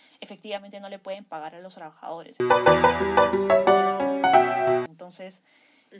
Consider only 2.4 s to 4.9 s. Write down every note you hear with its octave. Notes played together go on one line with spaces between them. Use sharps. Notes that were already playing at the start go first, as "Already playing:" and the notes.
Already playing: B2
B4 D5
E2 B4 D5
B4
G3
B4 D5
G3
C#5 E5
G3 D5 F#5
C#4
F#5
B2 E5 G5
B2